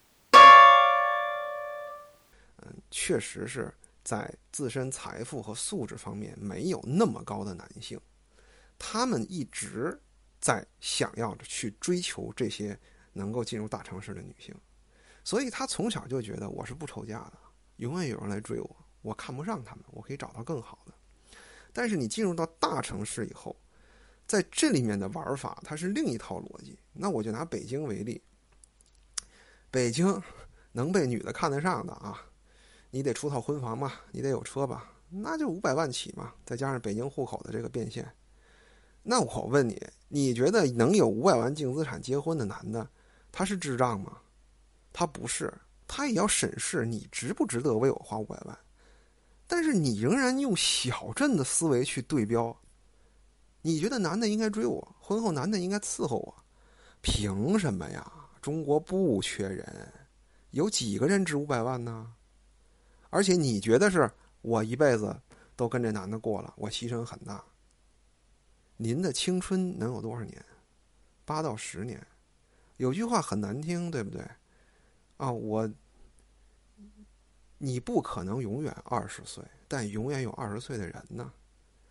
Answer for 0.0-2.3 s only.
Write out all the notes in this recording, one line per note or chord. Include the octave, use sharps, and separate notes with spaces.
C#5 D5 F5